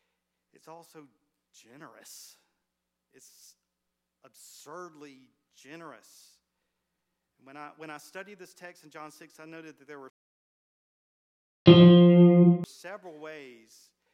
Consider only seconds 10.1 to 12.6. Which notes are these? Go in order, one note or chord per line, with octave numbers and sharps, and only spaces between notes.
F3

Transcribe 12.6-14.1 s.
several ways